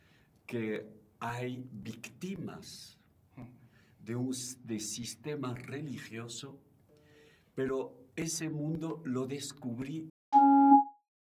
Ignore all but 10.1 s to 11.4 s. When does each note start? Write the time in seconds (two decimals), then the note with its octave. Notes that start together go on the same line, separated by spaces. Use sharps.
10.34 C#4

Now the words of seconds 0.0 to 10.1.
que hay víctimas de un de sistema religioso, pero ese mundo lo descubrí